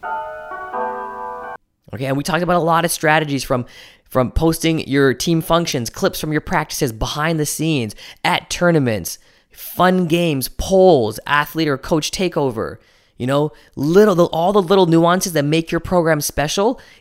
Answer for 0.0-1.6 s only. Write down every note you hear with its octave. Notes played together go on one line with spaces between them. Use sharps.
A4 D#5 F5 F#5
F#4
A3 B3 G4
F#5 G5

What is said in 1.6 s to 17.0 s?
Okay, and we talked about a lot of strategies from from posting your team functions, clips from your practices behind the scenes, at tournaments, fun games, polls, athlete or coach takeover. You know, little all the little nuances that make your program special.